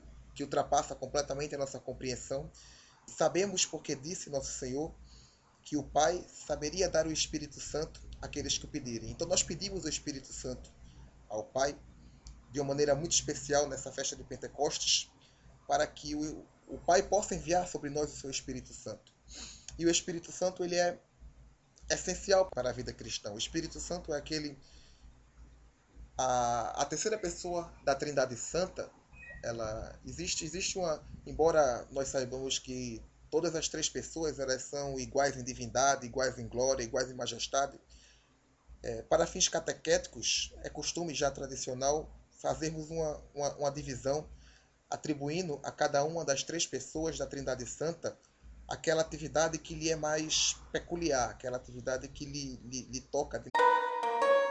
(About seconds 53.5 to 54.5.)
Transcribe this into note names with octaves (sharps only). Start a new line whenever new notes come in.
B4 A#5
A#3
C#5